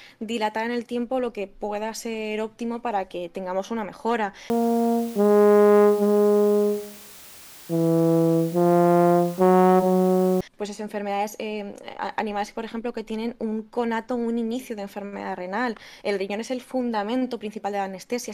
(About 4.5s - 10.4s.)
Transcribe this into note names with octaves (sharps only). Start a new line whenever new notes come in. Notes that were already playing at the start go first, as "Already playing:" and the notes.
Already playing: A#3
G#3
G#3
E3
F3
F#3
F#3